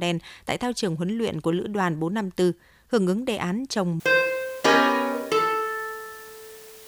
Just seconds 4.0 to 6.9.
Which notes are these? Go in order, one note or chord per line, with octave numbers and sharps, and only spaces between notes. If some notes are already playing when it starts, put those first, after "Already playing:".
C5
B3 C#4 G4 A#4 D#5 G#5
A4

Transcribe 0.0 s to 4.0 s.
đen tại thao trường huấn luyện của Lữ đoàn 454 hưởng ứng đề án trồng